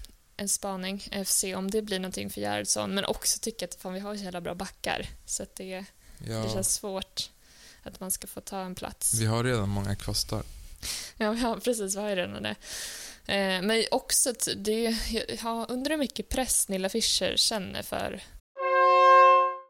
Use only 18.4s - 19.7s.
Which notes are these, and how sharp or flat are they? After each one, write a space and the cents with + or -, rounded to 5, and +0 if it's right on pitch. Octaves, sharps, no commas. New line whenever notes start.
F#4 -20 C5 +25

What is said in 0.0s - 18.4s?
en spaning. Eh, se om det blir någonting för Gerhardsson. Men också tycka att fan, vi har så jävla bra backar. Så att det, det Ja, känns svårt att man ska få ta en plats. vi har redan många kvastar. Ja, ja precis. Vi har ju redan det. Eh, men också att det, jag undrar hur mycket press Nilla Fischer känner för